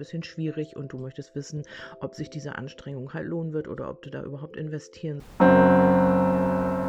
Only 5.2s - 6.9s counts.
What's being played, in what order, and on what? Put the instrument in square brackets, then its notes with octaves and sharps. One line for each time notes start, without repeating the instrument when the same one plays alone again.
[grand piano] F#1 F#2 F#3 C4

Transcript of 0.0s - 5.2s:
bisschen schwierig und du möchtest wissen, ob sich diese Anstrengung halt lohnen wird oder ob du da überhaupt investieren